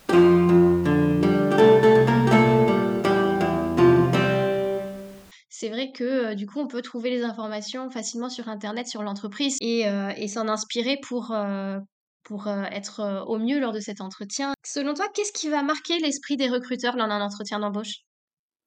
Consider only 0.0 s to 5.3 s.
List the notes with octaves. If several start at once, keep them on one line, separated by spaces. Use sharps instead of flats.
G4
F2 F3 F4
F2
D3
G3
G4
C2 A3 A4
A3 A4
C2
A#3 A#4
G4
A#2 A3 A4
G3
E2 G3 G4
E2
C3 F3 F4
G3 C4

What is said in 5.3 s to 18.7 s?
C'est vrai que du coup on peut trouver les informations facilement sur Internet, sur l'entreprise et, et s'en inspirer pour, pour être au mieux lors de cet entretien. Selon toi, qu'est-ce qui va marquer l'esprit des recruteurs lors d'un entretien d'embauche?